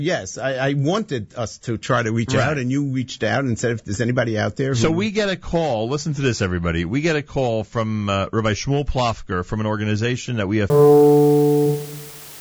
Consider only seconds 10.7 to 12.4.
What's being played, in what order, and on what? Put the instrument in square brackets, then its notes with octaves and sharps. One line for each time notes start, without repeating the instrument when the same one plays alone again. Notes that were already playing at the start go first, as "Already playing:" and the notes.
Already playing: [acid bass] D3